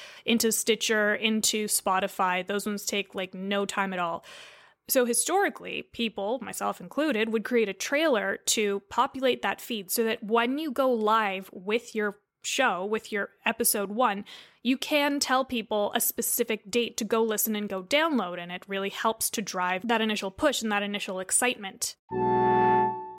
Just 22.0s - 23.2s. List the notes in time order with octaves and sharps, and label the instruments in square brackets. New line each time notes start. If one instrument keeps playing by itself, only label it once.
[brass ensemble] B1 G#3 F#4 A5